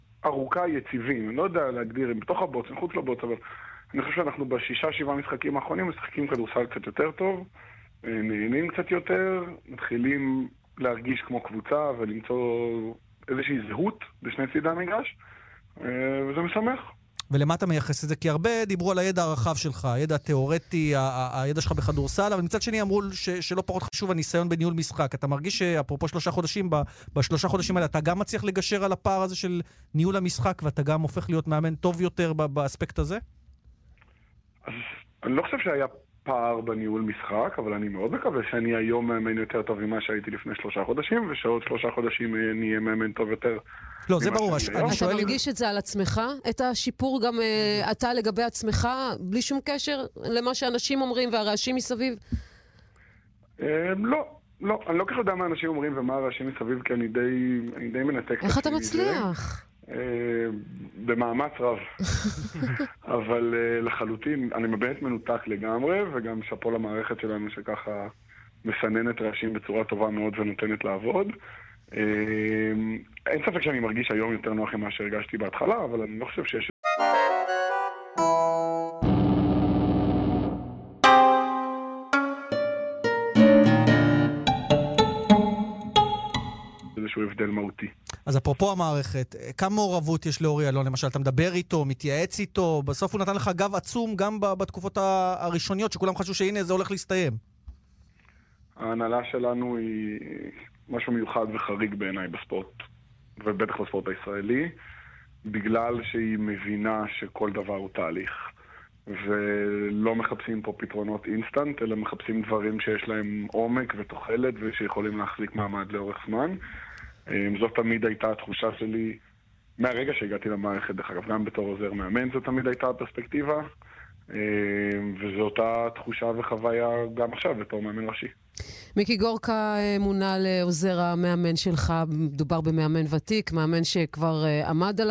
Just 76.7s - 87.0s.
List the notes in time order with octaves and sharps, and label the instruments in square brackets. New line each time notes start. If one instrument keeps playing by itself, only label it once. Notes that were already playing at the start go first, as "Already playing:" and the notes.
[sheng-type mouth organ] D#5 F5 D#6
A#3 D4 G4 A#4 C6 F6
A#4 C5 C#5 E5 A#5 C6
F#4 E5
F#4 C#5 F#6
G4 B4
[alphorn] E3 [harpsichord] E4
[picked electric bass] B1 E2 G2
[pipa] C4 G4 G#4 C5
C#4
[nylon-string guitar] D5
A#4
A3 D4 D#4 C5 C#5 D#5
A#2 D#3
E2 A#2 D3 D#5
[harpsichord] G5
D3
A4
G#3
G#4
B5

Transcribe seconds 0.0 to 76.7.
ארוכה יציבים. אני לא יודע להגדיר אם בתוך הבוץ, מחוץ לבוץ, אבל אני חושב שאנחנו בשישה, שבעה משחקים האחרונים משחקים כדורסל קצת יותר טוב, נהנים קצת יותר, מתחילים להרגיש כמו קבוצה ולמצוא איזושהי זהות בשני צידי המגרש, וזה משמח. ולמה אתה מייחס את זה? כי הרבה דיברו על הידע הרחב שלך, הידע התיאורטי, הידע שלך בכדורסל, אבל מצד שני אמרו שלא פחות חשוב הניסיון בניהול משחק. אתה מרגיש שאפרופו שלושה חודשים, בשלושה חודשים האלה אתה גם מצליח לגשר על הפער הזה של ניהול המשחק, ואתה גם הופך להיות מאמן טוב יותר באספקט הזה? אז אני לא חושב שהיה פער בניהול משחק, אבל אני מאוד מקווה שאני היום מאמן יותר טוב ממה שהייתי לפני שלושה חודשים, ושעוד שלושה חודשים אה, נהיה מאמן טוב יותר. לא, זה ברור. אני היום. אתה שואל. מרגיש את זה על עצמך? את השיפור גם אה, אתה לגבי עצמך, בלי שום קשר למה שאנשים אומרים והרעשים מסביב? אה, לא, לא, אני לא כל כך יודע מה אנשים אומרים ומה הרעשים מסביב, כי אני די, אני די מנתק את איך אתה. מצליח? אה, במאמץ רב. אבל אה, לחלוטין, אני באמת מנותק לגמרי, וגם שאפו למערכת שלנו שככה מסננת רעשים בצורה טובה מאוד ונותנת לעבוד. אה, אין ספק שאני מרגיש היום יותר נוח ממה שהרגשתי בהתחלה, אבל אני לא חושב שיש